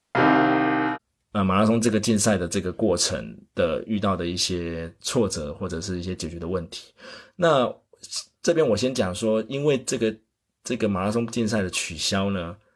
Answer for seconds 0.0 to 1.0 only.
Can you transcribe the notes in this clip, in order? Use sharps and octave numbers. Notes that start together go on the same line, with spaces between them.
C2 C3 D#3 F5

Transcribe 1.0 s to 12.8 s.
呃马拉松这个竞赛的这个过程的遇到的一些挫折或者是一些解决的问题。那这边我先讲说，因为这个这个马拉松竞赛的取消呢，